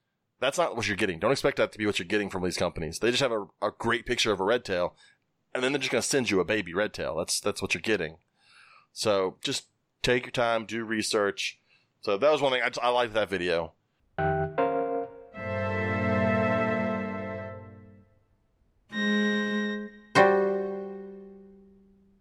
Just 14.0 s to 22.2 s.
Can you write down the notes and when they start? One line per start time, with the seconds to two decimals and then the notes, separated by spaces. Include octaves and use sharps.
14.18 F2 D#3 G4 E5 G5 F#6
14.58 C#4 A#4 C5 F5
15.37 G2 A#2 A#3 A4 C5 E5
18.94 G#3 C5 A#6
20.15 G3 F#4 C5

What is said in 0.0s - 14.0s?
that's not what you're getting. Don't expect that to be what you're getting from these companies. They just have a, a great picture of a red tail. And then they're just going to send you a baby red tail. That's that's what you're getting. So just take your time, do research. So that was one thing I, I liked that video